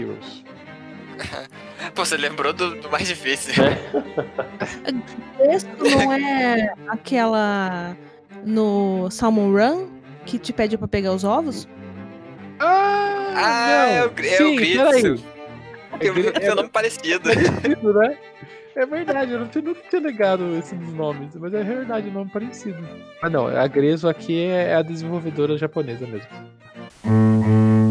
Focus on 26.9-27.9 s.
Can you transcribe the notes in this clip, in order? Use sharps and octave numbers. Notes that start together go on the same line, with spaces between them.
A2
A2